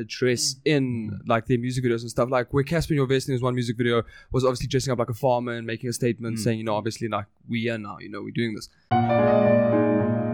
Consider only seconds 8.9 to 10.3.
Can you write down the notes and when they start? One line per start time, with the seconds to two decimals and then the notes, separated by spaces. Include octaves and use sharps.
8.91 A#2 F#5
9.09 D5
9.18 G#3
9.27 D#5
9.45 A#2 D5
9.72 G#3 D#4
10.00 A#2